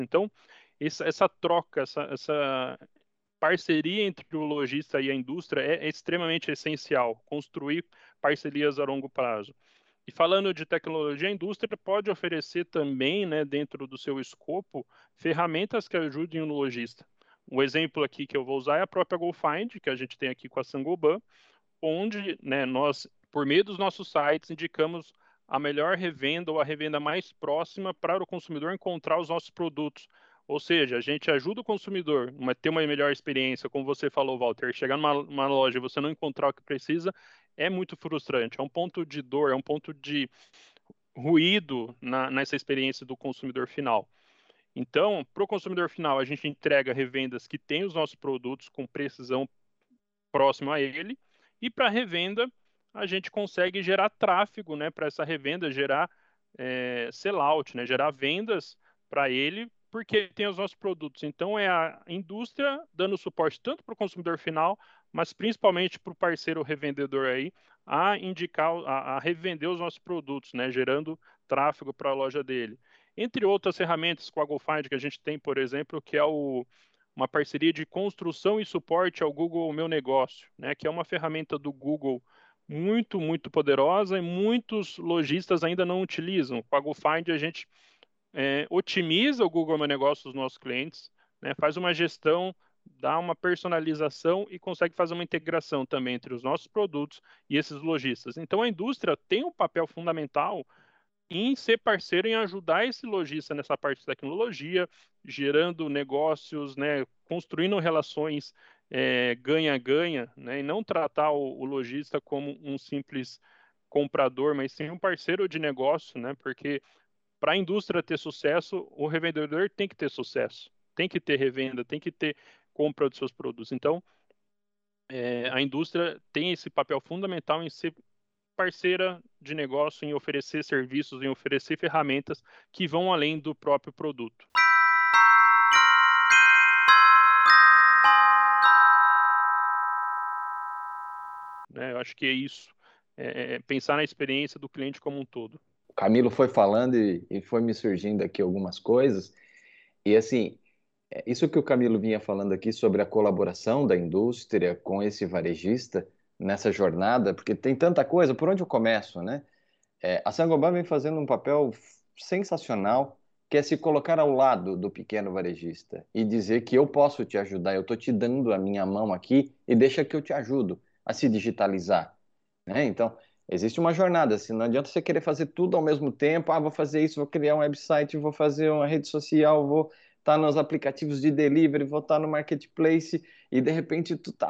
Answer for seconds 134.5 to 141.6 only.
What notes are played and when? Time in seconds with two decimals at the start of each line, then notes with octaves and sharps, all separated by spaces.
134.55 B5 E6 G6 B6 D7
135.14 A#5 C#6 E6 G6 C7
135.72 C6 F6 A#6 D7 F#7
136.30 G6 C7 D#7 G7
136.88 C6 E6 G#6
137.46 D#6 G6 A#6
138.04 G#5 C6 D#6
138.63 B5 E6 G6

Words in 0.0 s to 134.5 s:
Então, essa, essa troca, essa, essa parceria entre o lojista e a indústria é, é extremamente essencial, construir parcerias a longo prazo. E falando de tecnologia, a indústria pode oferecer também, né, dentro do seu escopo, ferramentas que ajudem o lojista. Um exemplo aqui que eu vou usar é a própria GoFind, que a gente tem aqui com a Sangoban, onde né, nós, por meio dos nossos sites, indicamos a melhor revenda ou a revenda mais próxima para o consumidor encontrar os nossos produtos. Ou seja, a gente ajuda o consumidor a ter uma melhor experiência, como você falou, Walter. Chegar numa loja e você não encontrar o que precisa é muito frustrante. É um ponto de dor, é um ponto de ruído na, nessa experiência do consumidor final. Então, para o consumidor final, a gente entrega revendas que têm os nossos produtos com precisão próxima a ele, e para revenda, a gente consegue gerar tráfego né, para essa revenda, gerar é, sellout, né, gerar vendas para ele porque tem os nossos produtos. Então é a indústria dando suporte tanto para o consumidor final, mas principalmente para o parceiro revendedor aí, a indicar, a, a, revender os nossos produtos, né, gerando tráfego para a loja dele. Entre outras ferramentas com a GoFind que a gente tem, por exemplo, que é o, uma parceria de construção e suporte ao Google Meu Negócio, né, que é uma ferramenta do Google muito, muito poderosa e muitos lojistas ainda não utilizam. Com a GoFind a gente é, otimiza o Google Meu Negócio dos nossos clientes, né, faz uma gestão, dá uma personalização e consegue fazer uma integração também entre os nossos produtos e esses lojistas. Então a indústria tem um papel fundamental em ser parceiro em ajudar esse lojista nessa parte de tecnologia, gerando negócios, né, construindo relações é, ganha-ganha, é, né, e não tratar o, o lojista como um simples comprador, mas sim um parceiro de negócio, né, porque para a indústria ter sucesso, o revendedor tem que ter sucesso, tem que ter revenda, tem que ter compra dos seus produtos. Então, é, a indústria tem esse papel fundamental em ser parceira de negócio, em oferecer serviços, em oferecer ferramentas que vão além do próprio produto.